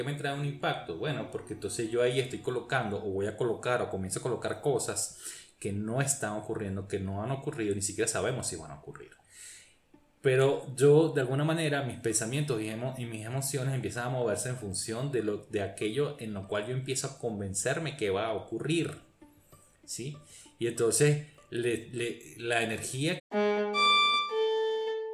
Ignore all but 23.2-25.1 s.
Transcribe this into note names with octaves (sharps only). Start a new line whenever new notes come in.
G#3
D6
A4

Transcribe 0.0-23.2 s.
me trae un impacto? Bueno, porque entonces yo ahí estoy colocando o voy a colocar o comienzo a colocar cosas que no están ocurriendo, que no han ocurrido, ni siquiera sabemos si van a ocurrir. Pero yo, de alguna manera, mis pensamientos y, mis emociones empiezan a moverse en función de, lo, de aquello en lo cual yo empiezo a convencerme que va a ocurrir. ¿Sí? Y entonces, la energía